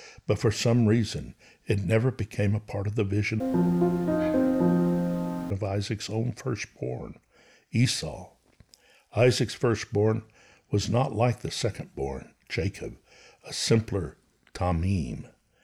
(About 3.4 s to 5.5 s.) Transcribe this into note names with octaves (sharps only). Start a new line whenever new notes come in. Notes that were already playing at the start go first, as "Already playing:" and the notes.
Already playing: C4 F4
F3
F4
D#4
C4
F3